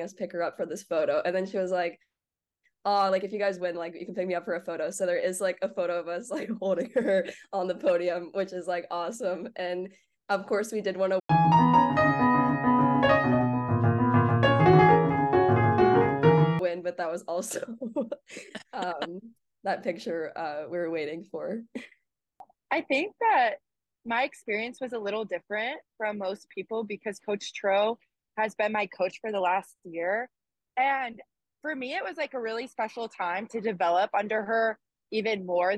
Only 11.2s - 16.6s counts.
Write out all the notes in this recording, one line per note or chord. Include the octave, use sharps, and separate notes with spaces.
E3 G#5
E3
A#5
B3
C#4 A#5
C#3
D#5
C#3
B3
C#3
C#3
B3
C#3
C#3
C#5
C#4 D#5
B2
D#5
B2
B3
A#2
A#2
B3
A#2
A#2
C#4 C#5
E3 G#4
F#4
E3
G#4
C#4 A#4
C#3
G#4
C#3
C#4 F#4
A#2
G#4
A#2
G#3 F#4
C#3 A#4
G#4
C#3
E3 A#4
E3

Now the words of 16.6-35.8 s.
win, but that was also um that picture uh we were waiting for. I think that my experience was a little different from most people because Coach Tro has been my coach for the last year. And for me, it was like a really special time to develop under her even more